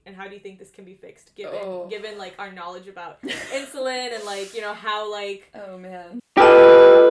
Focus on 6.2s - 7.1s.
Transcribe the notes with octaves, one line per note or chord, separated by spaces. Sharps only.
F4 G4 A4 B4 D#5